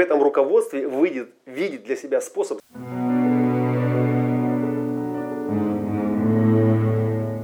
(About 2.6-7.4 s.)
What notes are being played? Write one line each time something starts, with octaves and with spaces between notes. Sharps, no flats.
B2 B3
F#3
D4
A4
B3
F#3
D4
A4
B3
F#3
D4
A4
B3
F#3
D4
A4
G#2 D3
E2
G#2 G#3
E2
A2 D3
E2
G#3
E2
D3
E2
G#3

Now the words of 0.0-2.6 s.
этом руководстве выйдет, видит для себя способ